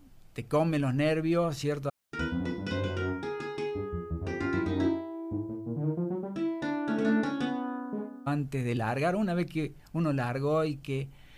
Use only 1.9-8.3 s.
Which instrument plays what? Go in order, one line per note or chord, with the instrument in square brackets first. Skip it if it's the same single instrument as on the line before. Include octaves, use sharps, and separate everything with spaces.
[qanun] A#4
[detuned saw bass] E2 [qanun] B4
[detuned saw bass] F2
F#2
[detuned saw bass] F2 [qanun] B4
[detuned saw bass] G2
[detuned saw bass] F#2 [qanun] B4 C5
[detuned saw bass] G2
[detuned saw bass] F#2 [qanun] B4
[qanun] A#4
G#4
G#4
G#4
[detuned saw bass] G2
F2
E2
F#2
[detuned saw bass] F2 [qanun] G4
[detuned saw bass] F#2 [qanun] F4
[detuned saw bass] F#2 [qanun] E4
[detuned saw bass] F#2 [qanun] D#4
[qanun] E4
[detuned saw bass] G#2
A2
A#2
D3
D#3
F3
F#3
G3
[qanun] E4
D4
[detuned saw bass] A3 [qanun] C#4
[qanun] C#4
D4
C#4
B3
[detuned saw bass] G#3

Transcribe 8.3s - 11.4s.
Antes de largar, una vez que uno largó y que